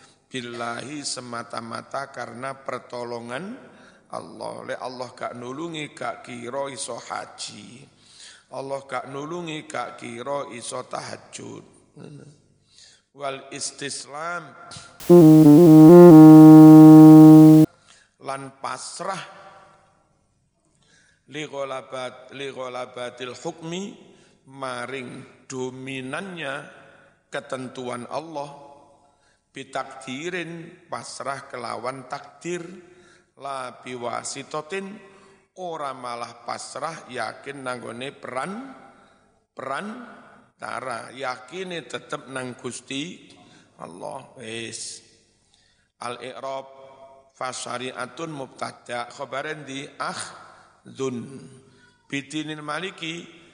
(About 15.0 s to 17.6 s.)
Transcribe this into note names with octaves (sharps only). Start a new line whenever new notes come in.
F3
D#3
D3
F3
D#3
F3
D#3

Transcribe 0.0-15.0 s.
billahi semata-mata karena pertolongan Allah. Le Allah gak nulungi gak kira iso haji. Allah gak nulungi gak kira iso tahajud. Wal istislam